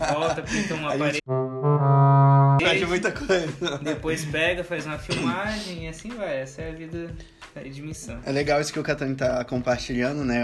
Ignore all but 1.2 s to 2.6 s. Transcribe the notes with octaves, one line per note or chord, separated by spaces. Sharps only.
C3
D3
C#3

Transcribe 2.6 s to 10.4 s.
Faz muita coisa. Depois pega, faz uma filmagem e assim vai. Essa é a vida de missão. É legal isso que o Catani tá compartilhando, né?